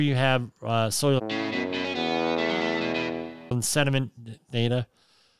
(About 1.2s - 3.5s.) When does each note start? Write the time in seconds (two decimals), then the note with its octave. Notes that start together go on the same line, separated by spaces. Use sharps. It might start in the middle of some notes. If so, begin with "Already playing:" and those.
Already playing: A2
1.31 C#3
1.52 F#2 B2
1.74 B2
1.84 C#4
1.95 E2 B3
2.38 A3
2.49 F#3
2.60 A3
2.80 B2
2.95 B2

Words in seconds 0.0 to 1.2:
you have uh, soil